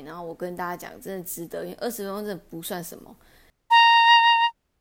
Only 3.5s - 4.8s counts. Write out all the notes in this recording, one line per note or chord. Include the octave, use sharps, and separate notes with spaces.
A#5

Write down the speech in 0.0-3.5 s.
然后我跟大家讲，真的值得，因为二十分钟真的不算什么，